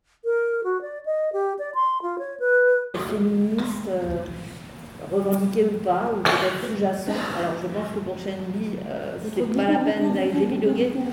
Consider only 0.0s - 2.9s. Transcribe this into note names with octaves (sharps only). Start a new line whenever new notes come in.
A#4
F#4
D5
D#5
G4
D5
C6
F4
C#5
B4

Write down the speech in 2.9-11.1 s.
féministe, euh, revendiqué ou pas, ou peut-être sous-jacent. Alors je pense que pour Shenli, c'est pas la peine d'aller épiloguer.